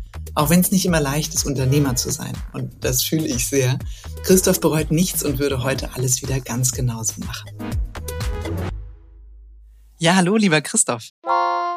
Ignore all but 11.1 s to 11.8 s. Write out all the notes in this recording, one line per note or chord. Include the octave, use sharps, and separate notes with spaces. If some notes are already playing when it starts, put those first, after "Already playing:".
F4 C5 G5 A#5 C#6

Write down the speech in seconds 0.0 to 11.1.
Auch wenn es nicht immer leicht ist, Unternehmer zu sein, und das fühle ich sehr, Christoph bereut nichts und würde heute alles wieder ganz genauso machen. Ja, hallo, lieber Christoph.